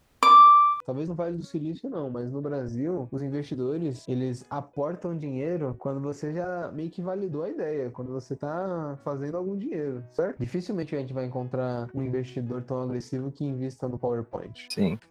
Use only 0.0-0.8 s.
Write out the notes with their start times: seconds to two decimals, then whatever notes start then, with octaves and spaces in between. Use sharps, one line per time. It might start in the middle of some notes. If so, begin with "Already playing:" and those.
0.23 D6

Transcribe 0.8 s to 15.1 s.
Talvez no Vale do Silício não, mas no Brasil, os investidores, eles aportam dinheiro quando você já meio que validou a ideia, quando você tá fazendo algum dinheiro, certo? Dificilmente a gente vai encontrar um investidor tão agressivo que invista no PowerPoint, Sim.